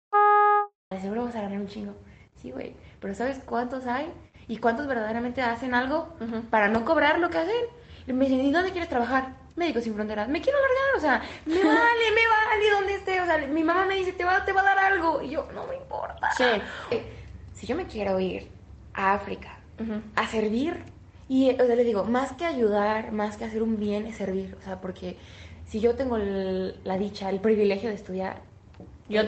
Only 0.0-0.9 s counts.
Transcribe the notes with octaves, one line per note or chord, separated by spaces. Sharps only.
G#4